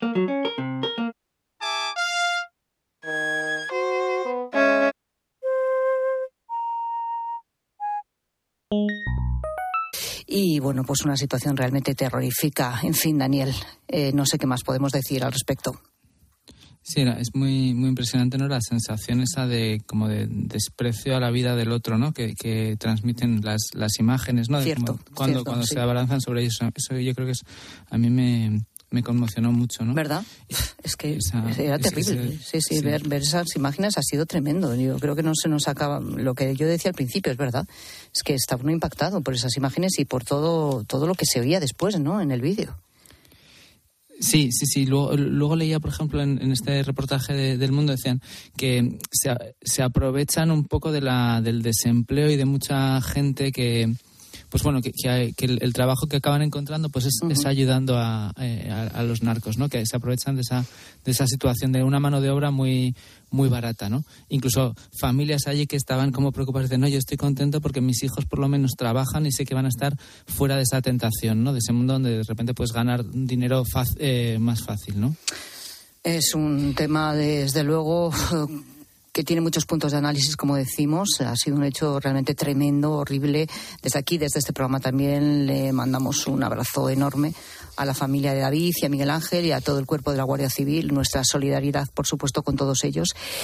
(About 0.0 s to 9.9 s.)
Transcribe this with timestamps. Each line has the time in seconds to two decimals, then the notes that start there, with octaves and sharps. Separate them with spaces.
0.02 A#3
0.15 F#3
0.28 C#4
0.45 A#4
0.58 C3
0.83 A#4
0.98 A#3
1.61 E4 G#4 E5 G#5 A5 D6
1.97 F5
3.05 D#3 G#6
3.72 F#4 C5
4.25 B3
4.54 G#3 C#4 E5
5.43 C5
6.50 A#5
7.80 G#5
8.72 G#3
8.89 A#6
9.07 B1
9.18 B1
9.44 D#5
9.58 F#5
9.74 E6